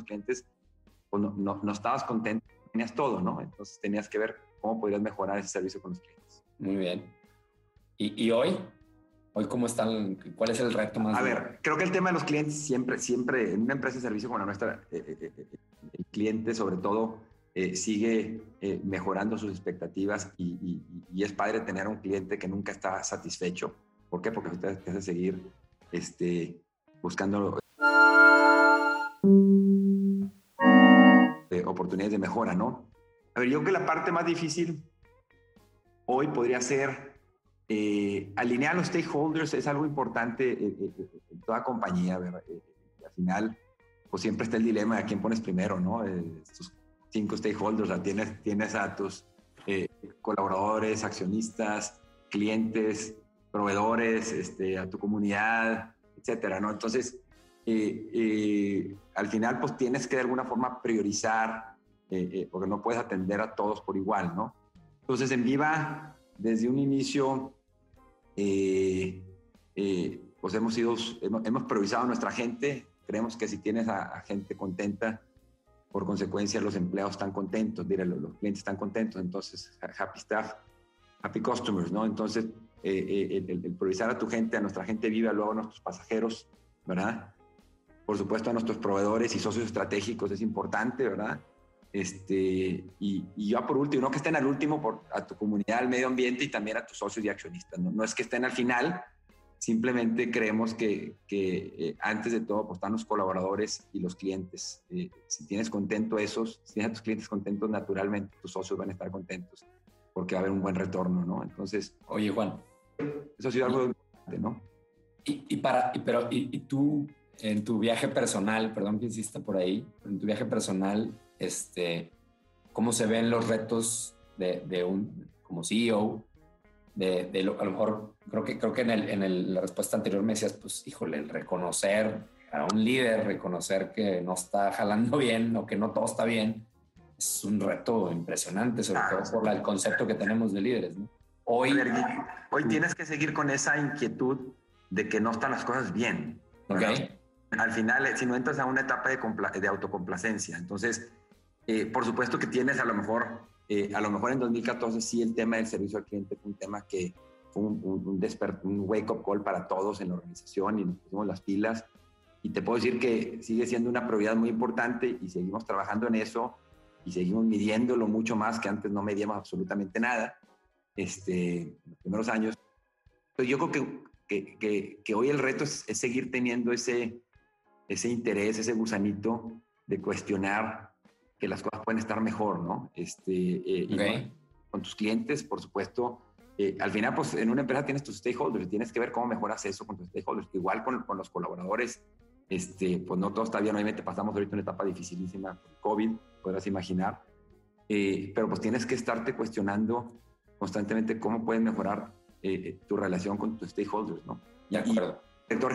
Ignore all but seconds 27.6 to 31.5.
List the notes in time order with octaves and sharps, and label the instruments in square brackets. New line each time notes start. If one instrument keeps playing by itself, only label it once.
[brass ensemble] D4 E4 A4 [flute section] A5 F6
[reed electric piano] G3
[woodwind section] D#3 G3 B3 C4 C#5 A#5